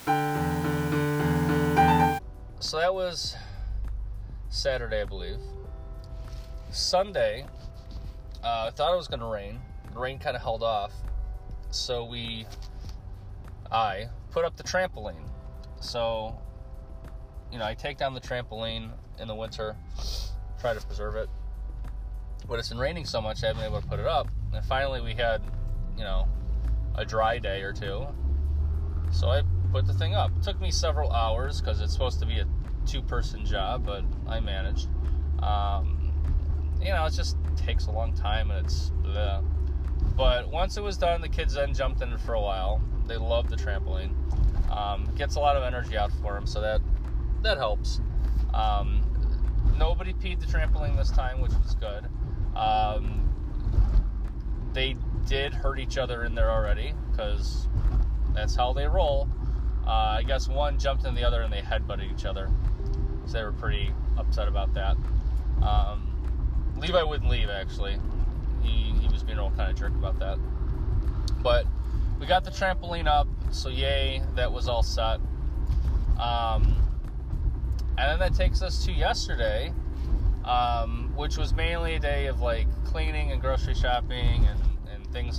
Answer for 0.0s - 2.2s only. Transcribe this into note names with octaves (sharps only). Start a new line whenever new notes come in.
D3 G5
E2
D3
D3
E2
D3
E2 G5
A5
G5